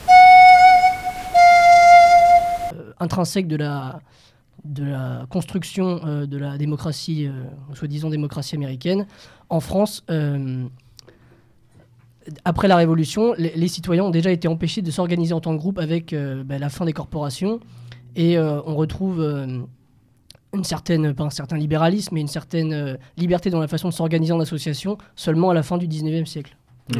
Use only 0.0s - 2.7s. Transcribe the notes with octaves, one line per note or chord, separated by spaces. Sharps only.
F#5
F5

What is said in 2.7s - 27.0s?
intrinsèque de la de la construction de la démocratie, soi-disant démocratie américaine, en France, après la Révolution, les, les citoyens ont déjà été empêchés de s'organiser en tant que groupe avec euh, bah, la fin des corporations. Et euh, on retrouve euh, une certaine, pas un certain libéralisme, mais une certaine euh, liberté dans la façon de s'organiser en association seulement à la fin du 19e siècle.